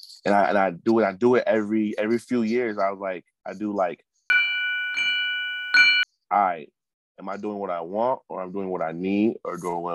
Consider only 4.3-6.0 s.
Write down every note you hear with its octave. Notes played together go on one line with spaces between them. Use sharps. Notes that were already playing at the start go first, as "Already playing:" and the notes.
Already playing: F#6 D7 F#7
F#6 D7 F#7
F#6 D7 F#7